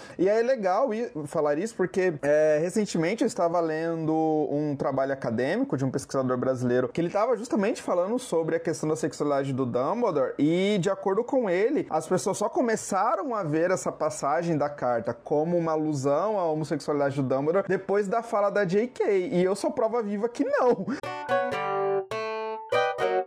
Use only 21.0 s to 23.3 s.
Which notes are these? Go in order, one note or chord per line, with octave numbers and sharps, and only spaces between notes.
D4 F#4
B3 C#5
D3 G3 G4
A3
B4 D5 D#5 G5
F#3 A#3 F#4 D#5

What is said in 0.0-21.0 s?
E aí é legal falar isso porque é, recentemente eu estava lendo um trabalho acadêmico de um pesquisador brasileiro que ele estava justamente falando sobre a questão da sexualidade do Dumbledore e, de acordo com ele, as pessoas só começaram a ver essa passagem da carta como uma alusão à homossexualidade do Dumbledore depois da fala da J.K. E eu sou prova viva que não.